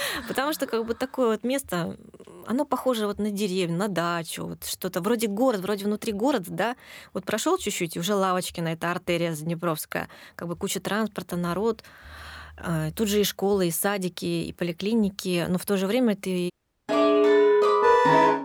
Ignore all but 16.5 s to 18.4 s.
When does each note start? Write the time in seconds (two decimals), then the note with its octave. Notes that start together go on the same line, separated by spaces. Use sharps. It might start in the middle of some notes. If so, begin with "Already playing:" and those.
16.89 G#3 D4 E5 G#5 D6
17.24 A4 B4 A5
17.62 C5 D#5 B5 D6
17.82 A#4 B4 A5
18.05 D#3 G#3 C#4 E4 A#5